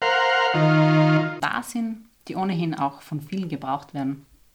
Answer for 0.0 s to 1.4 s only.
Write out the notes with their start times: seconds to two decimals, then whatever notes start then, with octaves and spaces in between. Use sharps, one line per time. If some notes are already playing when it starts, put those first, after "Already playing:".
0.02 A#4 C5 F5 F#5
0.54 D#3 F4